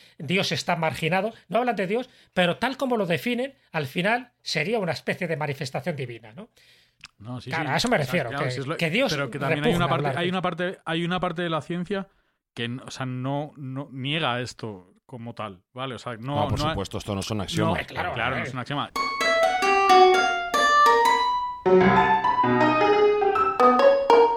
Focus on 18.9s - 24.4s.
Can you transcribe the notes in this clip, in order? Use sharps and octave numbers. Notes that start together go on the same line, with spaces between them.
C#6
E5
F#5
G4
F#4
F5
D5
A#4
B5
F#3
C2
A5
B5
B2
D#4
G#4
G#4
G4
E6
B3
C#5
A#4